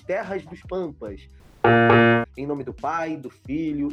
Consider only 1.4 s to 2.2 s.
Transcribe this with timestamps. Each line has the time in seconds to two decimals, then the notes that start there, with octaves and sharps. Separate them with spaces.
1.64 A#2
1.90 A#2